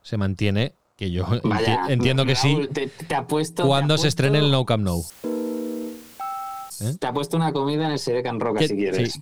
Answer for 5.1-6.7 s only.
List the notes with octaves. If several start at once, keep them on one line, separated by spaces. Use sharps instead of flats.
A#3 D#4 G4 A#4 B4
G5 E6